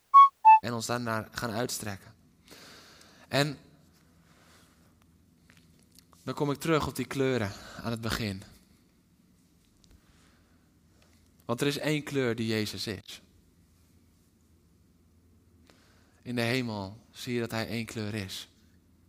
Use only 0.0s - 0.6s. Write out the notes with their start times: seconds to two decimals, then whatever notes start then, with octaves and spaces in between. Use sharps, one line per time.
0.14 C#6
0.45 A5